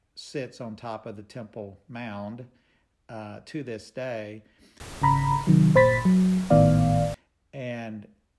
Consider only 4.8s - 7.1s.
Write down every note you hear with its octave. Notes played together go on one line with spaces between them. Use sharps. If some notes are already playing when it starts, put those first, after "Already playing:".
G#1 C#3 A#5 B5
C3 D#3 F#3
G1 A#2 C5 B5 A6 B6
F#3
G#1 A2 D#3 B3 D5 F5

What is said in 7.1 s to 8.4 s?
And